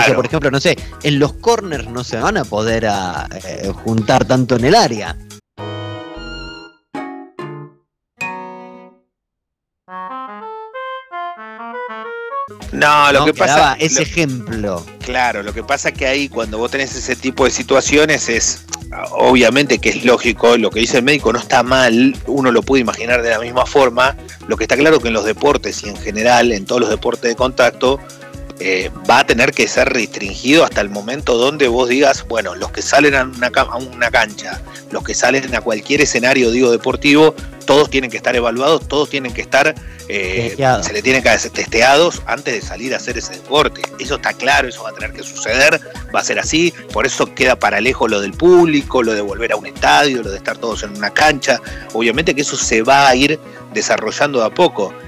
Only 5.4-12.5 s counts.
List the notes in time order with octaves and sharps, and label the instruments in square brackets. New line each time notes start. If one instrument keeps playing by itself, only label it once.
[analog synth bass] G#2 [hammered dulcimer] D#3 E3 G#4 [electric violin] D#5 F#5
[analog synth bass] F#1 [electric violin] F6
[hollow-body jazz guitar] C#4 E4 F#4 D#5 F#5
D3 G#3 F4
[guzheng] F#3 [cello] B3 [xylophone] D#7
[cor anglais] F#3
C4
G#3
A4
C5
F4
A3
A#3
B4
A3
A#4
C#5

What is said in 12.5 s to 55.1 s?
no, lo ¿no? que pasa... ese lo- ejemplo. Claro, lo que pasa que ahí cuando vos tenés ese tipo de situaciones es obviamente que es lógico, lo que dice el médico no está mal, uno lo puede imaginar de la misma forma, lo que está claro que en los deportes y en general en todos los deportes de contacto eh, va a tener que ser restringido hasta el momento donde vos digas, bueno, los que salen a una, a una cancha, los que salen a cualquier escenario, digo, deportivo, todos tienen que estar evaluados, todos tienen que estar, eh, se le tienen que hacer testeados antes de salir a hacer ese deporte. Eso está claro, eso va a tener que suceder, va a ser así, por eso queda para lejos lo del público, lo de volver a un estadio, lo de estar todos en una cancha. Obviamente que eso se va a ir desarrollando de a poco.